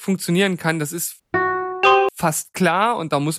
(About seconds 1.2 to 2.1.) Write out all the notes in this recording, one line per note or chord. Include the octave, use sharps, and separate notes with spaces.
F#4
G4 C5 G5 C6 D#6